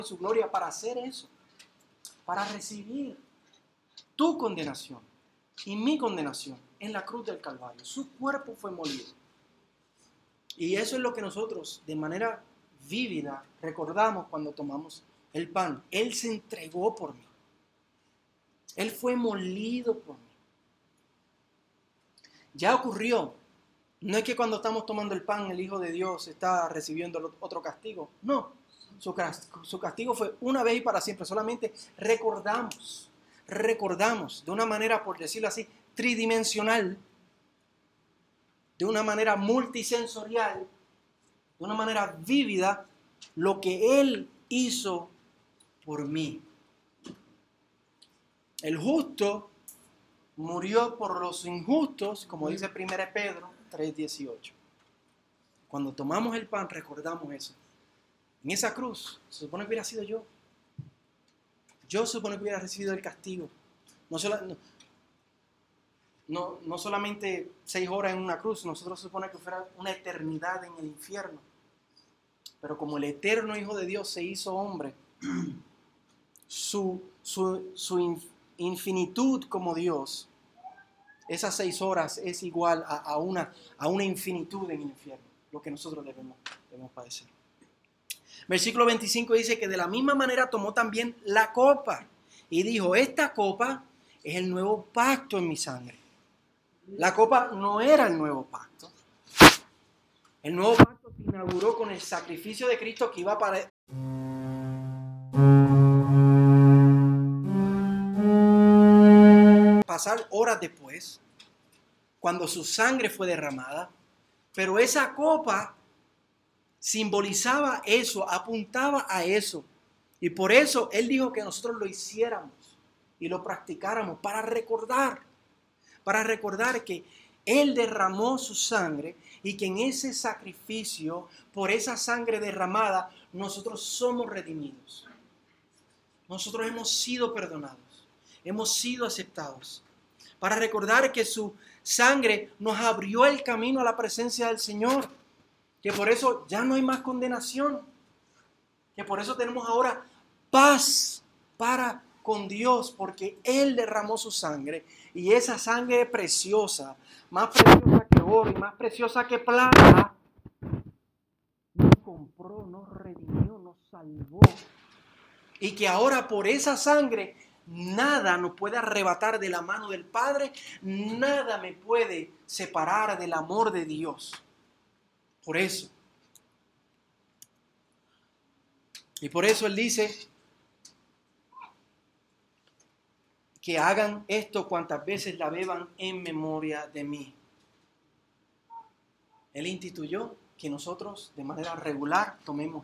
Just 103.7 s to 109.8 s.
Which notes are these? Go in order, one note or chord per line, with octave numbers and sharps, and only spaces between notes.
C3
C#3
C#3
C#3
G3
G#3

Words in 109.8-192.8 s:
pasar horas después, cuando su sangre fue derramada. Pero esa copa simbolizaba eso, apuntaba a eso. Y por eso Él dijo que nosotros lo hiciéramos y lo practicáramos para recordar, para recordar que Él derramó su sangre y que en ese sacrificio, por esa sangre derramada, nosotros somos redimidos. Nosotros hemos sido perdonados, hemos sido aceptados. Para recordar que su sangre nos abrió el camino a la presencia del Señor. Que por eso ya no hay más condenación. Que por eso tenemos ahora paz para con Dios porque Él derramó su sangre y esa sangre preciosa, más preciosa que oro y más preciosa que plata, nos compró, nos redimió, nos salvó. Y que ahora por esa sangre nada nos puede arrebatar de la mano del Padre, nada me puede separar del amor de Dios. Por eso. Y por eso Él dice, que hagan esto cuantas veces la beban en memoria de mí. Él instituyó que nosotros de manera regular tomemos